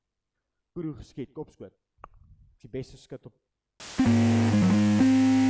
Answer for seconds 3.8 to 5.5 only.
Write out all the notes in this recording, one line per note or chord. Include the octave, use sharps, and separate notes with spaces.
C4
G#2 A#3
G#3
F#3
G#3
C4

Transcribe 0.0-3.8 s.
guru geskiet, kopskoot. Ek is die beste skut op